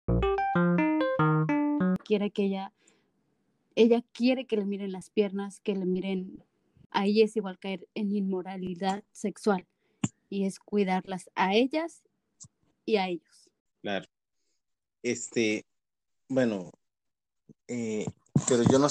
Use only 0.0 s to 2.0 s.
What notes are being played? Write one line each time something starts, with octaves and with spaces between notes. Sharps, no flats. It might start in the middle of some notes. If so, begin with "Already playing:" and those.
A#1
G4
G5
F3
D#4
C5
D#3
D4
F#3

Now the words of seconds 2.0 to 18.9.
quiera que ella ella quiere que le miren las piernas, que le miren, ahí es igual caer en inmoralidad sexual y es cuidarlas a ellas y a ellos. Claro. Este, bueno, eh, pero yo no